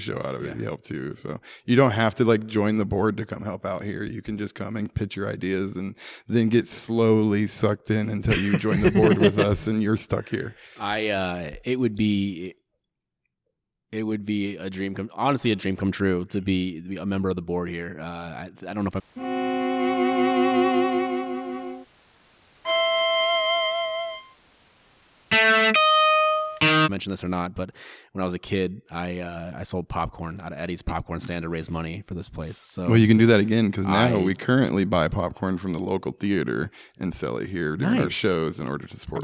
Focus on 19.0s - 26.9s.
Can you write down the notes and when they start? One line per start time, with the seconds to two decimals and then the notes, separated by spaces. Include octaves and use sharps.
19.20 C4 F#4
22.66 E5 C6
25.32 A3
25.75 D#5
26.62 D#3